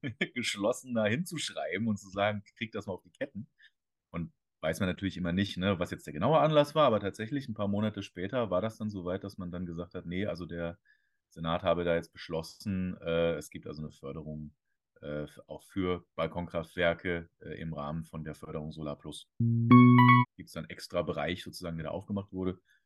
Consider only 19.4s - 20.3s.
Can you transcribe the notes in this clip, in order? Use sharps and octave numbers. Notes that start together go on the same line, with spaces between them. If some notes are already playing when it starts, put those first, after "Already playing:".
Already playing: A#2
B2 C#6
B5
C#6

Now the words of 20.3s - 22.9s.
Gibt es dann extra Bereich sozusagen, der da aufgemacht wurde,